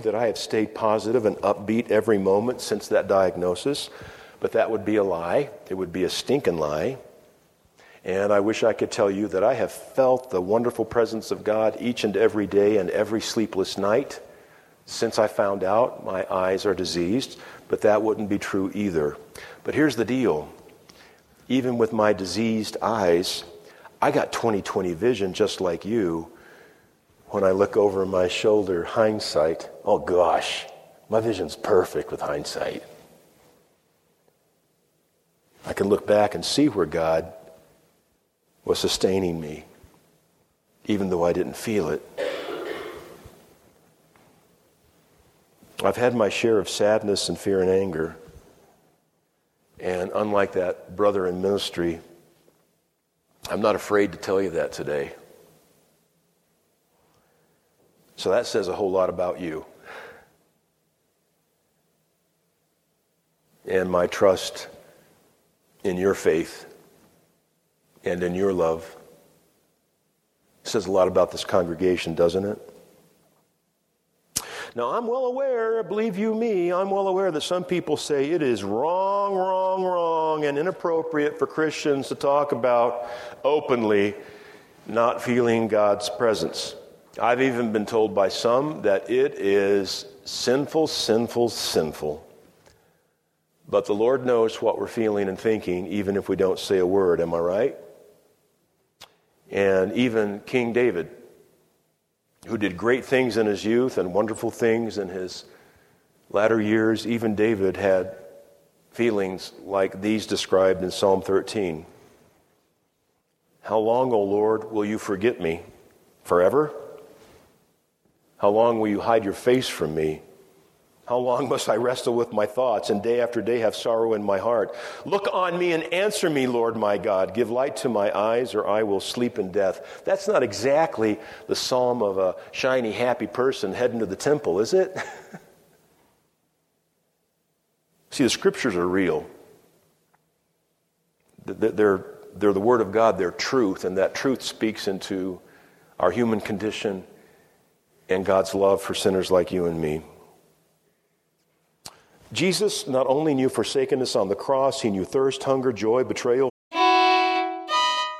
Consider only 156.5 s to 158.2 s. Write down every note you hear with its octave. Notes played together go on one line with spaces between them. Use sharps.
E4 F#4
D#5 B5